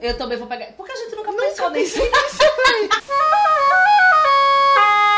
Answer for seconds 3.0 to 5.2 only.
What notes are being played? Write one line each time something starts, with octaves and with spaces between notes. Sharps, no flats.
C#5
D#5
G#5
D#5
C#5
F#5
G#5
F#5
D#5
C#5
G#4